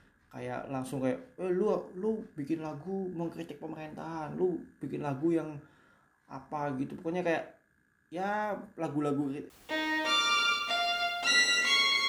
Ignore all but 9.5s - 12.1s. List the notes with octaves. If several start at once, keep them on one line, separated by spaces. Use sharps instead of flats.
D#4
D6 F6
F5
F6 B6
C#6 C7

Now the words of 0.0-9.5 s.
kayak langsung kayak eh lu lu bikin lagu mengkritik pemerintahan lu bikin lagu yang apa gitu. Pokoknya kayak ya lagu-lagu